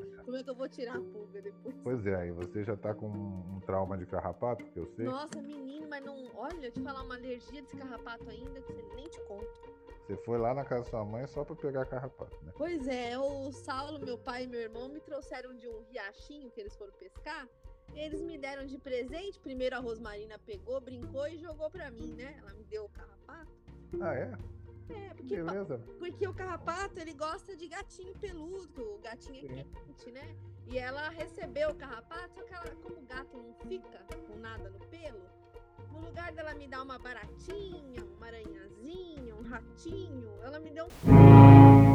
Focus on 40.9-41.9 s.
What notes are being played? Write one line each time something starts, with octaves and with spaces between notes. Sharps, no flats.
A1 C#3